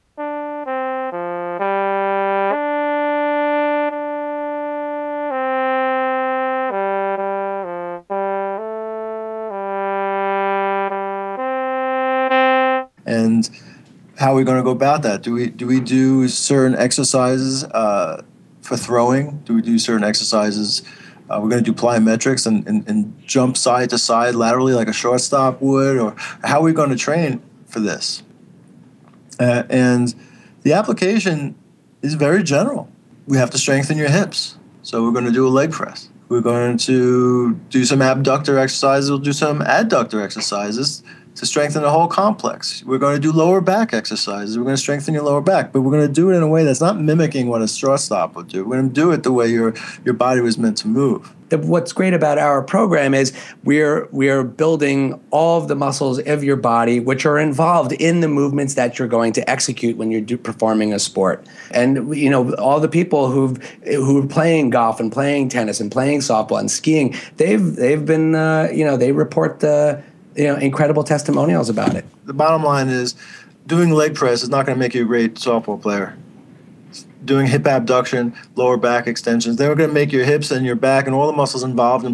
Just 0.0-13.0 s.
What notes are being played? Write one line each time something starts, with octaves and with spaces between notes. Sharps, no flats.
D4
C4
F3
G3
D4
D4
C4
G3
G3
F3
G3
A3
G3
G3
C4
C4